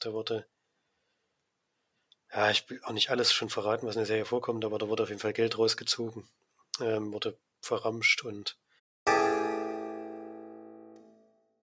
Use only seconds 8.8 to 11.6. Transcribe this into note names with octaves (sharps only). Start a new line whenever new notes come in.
A1 G4 G#4 A5 D6